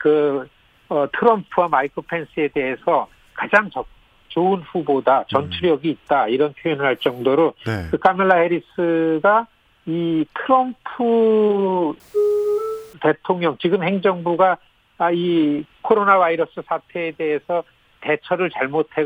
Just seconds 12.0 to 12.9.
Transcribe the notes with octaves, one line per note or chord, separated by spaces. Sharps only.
G#4
G#4
A4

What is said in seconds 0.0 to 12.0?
그 어, 트럼프와 마이크 펜스에 대해서 가장 적 좋은 후보다, 전투력이 있다 이런 표현을 할 정도로 네. 그 카멜라 해리스가 이 트럼프